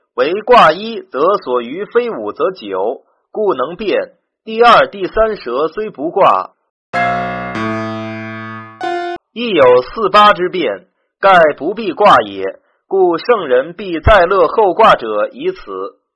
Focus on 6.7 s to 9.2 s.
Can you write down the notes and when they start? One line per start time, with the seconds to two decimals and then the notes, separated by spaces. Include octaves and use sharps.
6.93 B1 C5 F5 E6 G#6 C7
7.55 A2
8.81 F4 F#5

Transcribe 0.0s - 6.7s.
为卦一则所余非五则九，故能变。第二、第三蛇虽不卦，